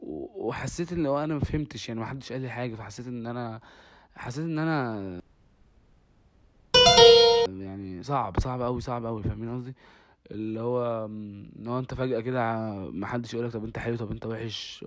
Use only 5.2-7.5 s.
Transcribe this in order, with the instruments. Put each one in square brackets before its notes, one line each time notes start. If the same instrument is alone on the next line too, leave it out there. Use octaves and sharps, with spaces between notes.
[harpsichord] B4
F5
A#4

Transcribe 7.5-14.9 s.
يعني صعب صعب قوي صعب قوي فاهمين قصدي؟ اللي هو ان هو أنت فجأة كده ما حدش يقولك طب أنت حلو طب أنت وحش.